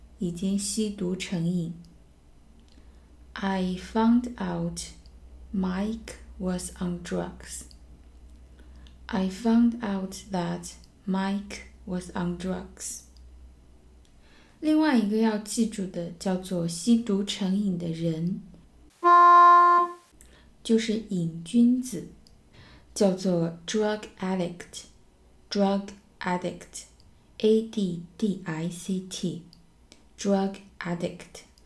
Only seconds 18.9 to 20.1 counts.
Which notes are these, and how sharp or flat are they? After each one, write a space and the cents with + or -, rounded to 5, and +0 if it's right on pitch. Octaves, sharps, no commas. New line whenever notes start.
F4 +0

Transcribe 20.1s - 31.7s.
就是瘾君子。叫做 drug addict，drug addict，a d d i c t，drug addict，